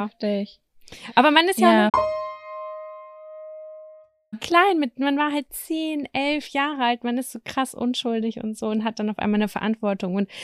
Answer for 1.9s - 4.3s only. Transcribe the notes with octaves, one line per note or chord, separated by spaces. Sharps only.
D#5 C6